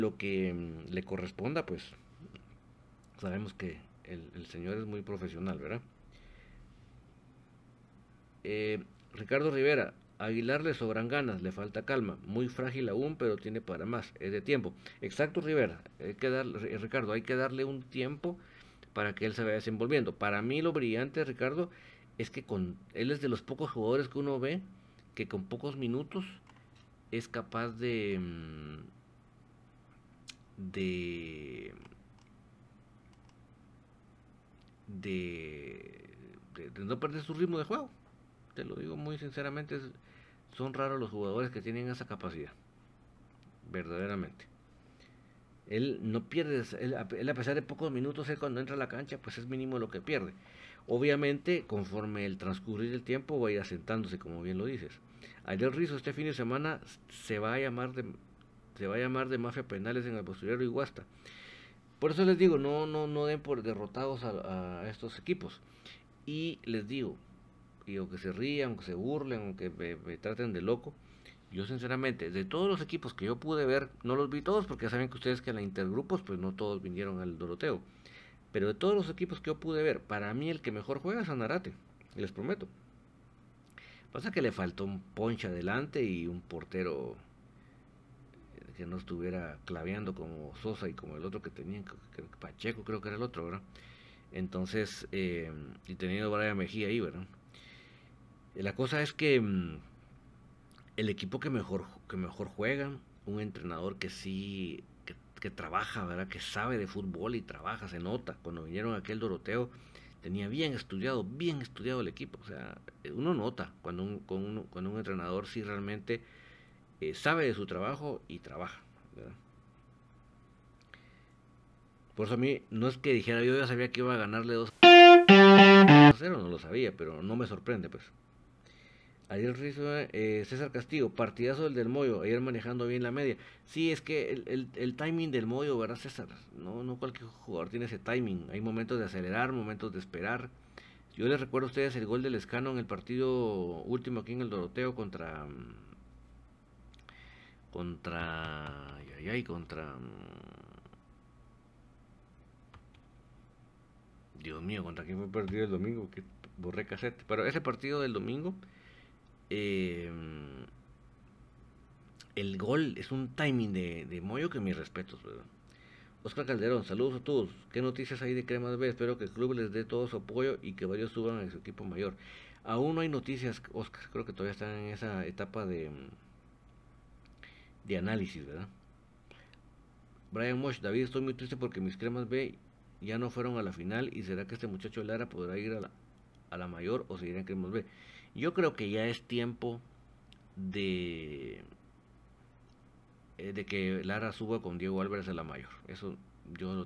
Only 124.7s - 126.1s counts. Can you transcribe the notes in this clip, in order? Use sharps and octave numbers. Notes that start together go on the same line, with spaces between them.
F4
G3
G3
D3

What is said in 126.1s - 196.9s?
a 0, no lo sabía, pero no me sorprende pues. Ayer Rizo, eh, César Castillo, partidazo el del Moyo, ayer manejando bien la media. Sí, es que el, el, timing del Moyo, ¿verdad, César? No, no cualquier jugador tiene ese timing. Hay momentos de acelerar, momentos de esperar. Yo les recuerdo a ustedes el gol del Escano en el partido último aquí en el Doroteo contra. Contra. Ay, ay, contra. Dios mío, ¿contra quién fue el partido el domingo? Que borré cassette. Pero ese partido del domingo Em, el gol es un timing de, de Moyo que mis respetos, ¿verdad? Oscar Calderón, saludos a todos. ¿Qué noticias hay de Cremas B? Espero que el club les dé todo su apoyo y que varios suban a su equipo mayor. Aún no hay noticias, Oscar. Creo que todavía están en esa etapa de, de análisis, ¿verdad? Brian Mosh, David, estoy muy triste porque mis Cremas B ya no fueron a la final y será que este muchacho Lara podrá ir a la, a la mayor o seguirá en Cremas B. Yo creo que ya es tiempo de, eh, de que Lara suba con Diego Álvarez a la mayor. Eso yo lo